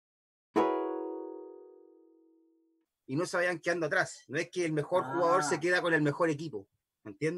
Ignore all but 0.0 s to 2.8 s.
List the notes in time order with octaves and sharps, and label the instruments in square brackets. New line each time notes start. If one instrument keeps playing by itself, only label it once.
[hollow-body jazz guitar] E4 F#4 G#4 A#4 B4 C#5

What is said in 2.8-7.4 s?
y no se vayan quedando atrás. No es que el mejor jugador se ah. queda con el mejor equipo. ¿Me entiendes?